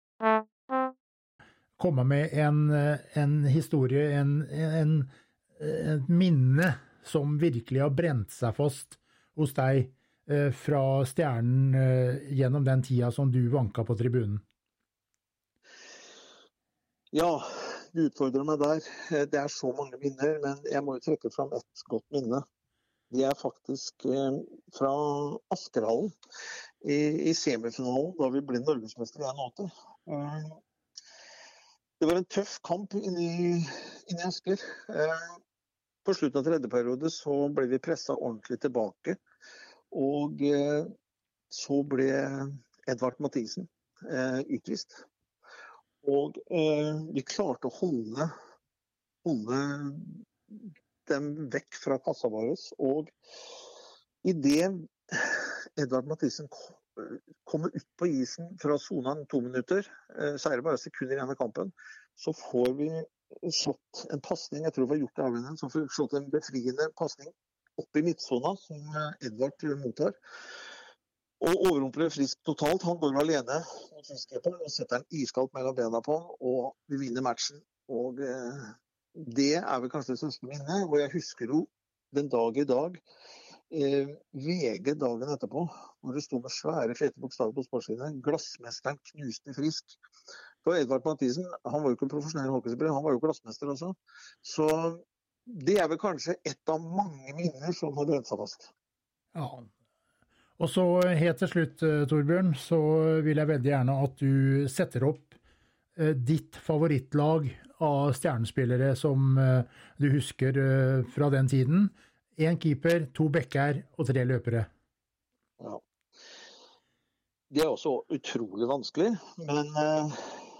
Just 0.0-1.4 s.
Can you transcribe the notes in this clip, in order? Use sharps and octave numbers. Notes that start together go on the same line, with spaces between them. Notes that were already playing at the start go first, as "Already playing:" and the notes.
A3
C4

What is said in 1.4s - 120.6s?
komme med en, en historie, en, en et minne som virkelig har brent seg fast hos deg eh, fra Stjernen eh, gjennom den tida som du vanka på tribunen? Ja, du utfordrer meg der. Eh, det er så mange minner, men jeg må jo trekke fram et godt minne. Det er faktisk fra Askerhallen i semifinalen, da vi ble norgesmestere i 81. Det var en tøff kamp inni, inni Asker. På slutten av tredje periode så ble vi pressa ordentlig tilbake. Og eh, så ble Edvard Mathisen eh, utvist. Og eh, vi klarte å holde, holde dem vekk fra kassa vår. Og idet Edvard Mathisen kommer ut på isen fra sona to minutter, er det bare sekunder igjen av kampen, så får vi slått en pasning, jeg tror det var gjort av henne, som vi slått en befriende pasning opp i midtsona, som eh, Edvard mottar. Og overrumpler Frisk totalt. Han går alene mot Friskkeeperen og setter den iskaldt mellom bena på ham, og vi vinner matchen. Og eh, det er vel kanskje det største minnet. Og jeg husker jo den dag i dag eh, VG dagen etterpå, hvor det sto med svære, fete bokstaver på sportssidene 'Glassmesteren knuste Frisk'. For Edvard Mathisen han var jo ikke en profesjonell hockeyspiller, han var jo glassmester også. Så det er vel kanskje et av mange minner som har brent seg fast. Ja. Og så helt til slutt, eh, Torbjørn, så vil jeg veldig gjerne at du setter opp eh, ditt favorittlag av stjernespillere som eh, du husker fra den tiden. Én keeper, to backer og tre løpere. Ja. Det er også utrolig vanskelig, men eh,